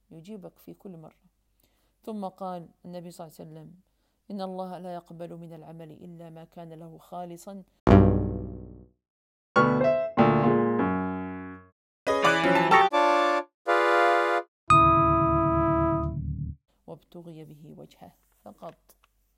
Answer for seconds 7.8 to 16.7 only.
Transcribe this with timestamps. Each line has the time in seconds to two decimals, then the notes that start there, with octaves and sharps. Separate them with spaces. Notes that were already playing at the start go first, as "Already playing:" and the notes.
7.87 B1 G2
9.56 D2 B2 B4 C#6 F6
9.81 C5 E5
10.17 D2 A#2
10.43 A#2 G#3
10.79 F#2
12.07 C#4 G#4 B4 D#5
12.24 E3 D5 D6 F#6
12.43 F3 F#3 C#4
12.55 A5
12.71 F#3 G4 A4 A5 A#5 C#6 D#6
12.93 D4 F4 C#5 D5 A5 D6
13.67 F4 G#4 B4 D5 F5
14.70 D1 D#2 C#3 E4 D#6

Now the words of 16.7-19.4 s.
وابتغي به وجهه. فقط.